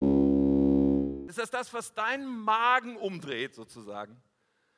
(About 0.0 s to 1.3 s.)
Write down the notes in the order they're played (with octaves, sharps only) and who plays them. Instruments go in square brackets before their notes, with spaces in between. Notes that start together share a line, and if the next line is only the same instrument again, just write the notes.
[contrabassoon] C#2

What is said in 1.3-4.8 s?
ist, dass das, was deinen Magen umdreht sozusagen,